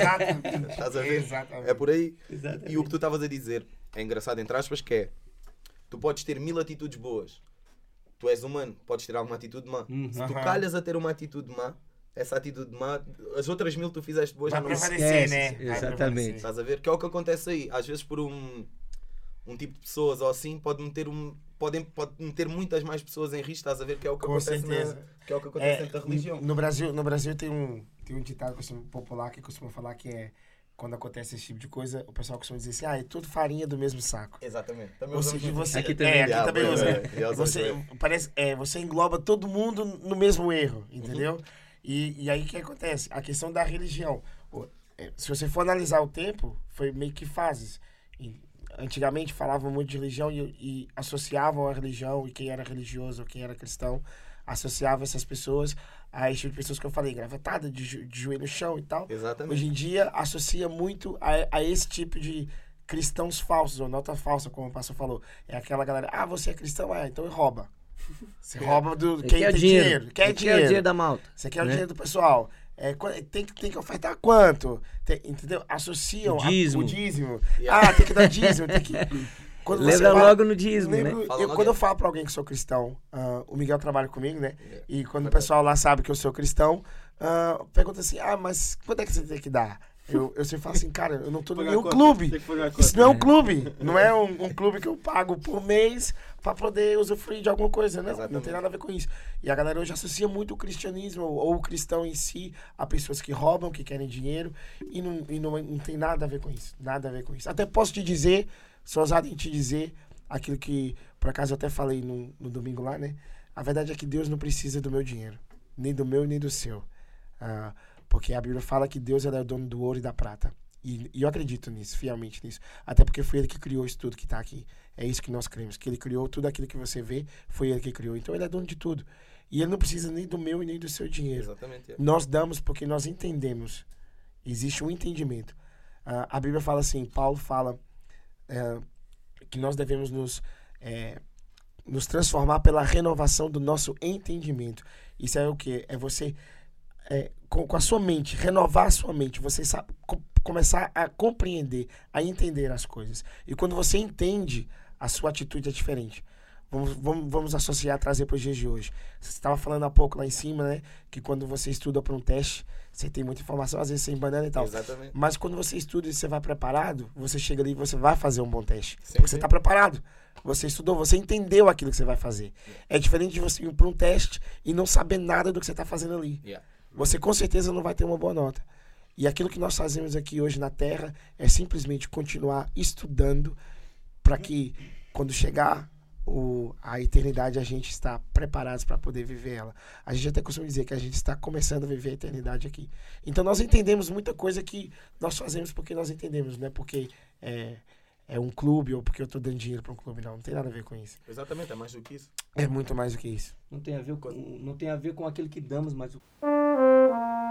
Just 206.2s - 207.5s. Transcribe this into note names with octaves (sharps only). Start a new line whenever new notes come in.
D4
C4
A#3